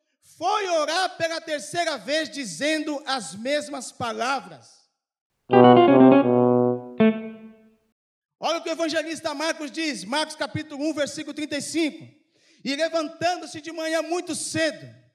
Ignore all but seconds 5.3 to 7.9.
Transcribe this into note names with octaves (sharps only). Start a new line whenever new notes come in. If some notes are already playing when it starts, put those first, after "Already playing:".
B2 G4
F#4
F4
C3 C#4
C4
C#4
B2
A3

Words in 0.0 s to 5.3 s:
foi orar pela terceira vez, dizendo as mesmas palavras.